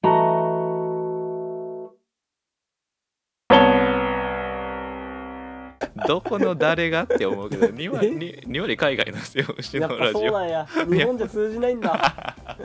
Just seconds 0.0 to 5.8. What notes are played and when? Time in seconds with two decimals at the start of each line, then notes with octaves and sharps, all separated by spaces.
0.03 E3 A3 F#4 D#5 A#5
3.50 C2 B3 C#5 A5 G7